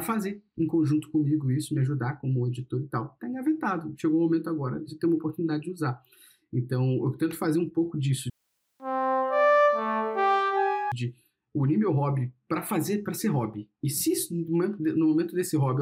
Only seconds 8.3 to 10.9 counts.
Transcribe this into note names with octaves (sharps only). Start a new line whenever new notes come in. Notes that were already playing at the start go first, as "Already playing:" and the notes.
C4
D5
A3
G4
G#5